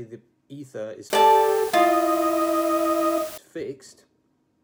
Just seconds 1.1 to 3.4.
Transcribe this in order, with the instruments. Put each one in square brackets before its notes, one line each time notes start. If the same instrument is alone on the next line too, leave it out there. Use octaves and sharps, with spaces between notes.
[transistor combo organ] G4 A4 [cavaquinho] D5 A5
[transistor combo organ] E4 D#5 [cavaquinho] F4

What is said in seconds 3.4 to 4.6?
fixed,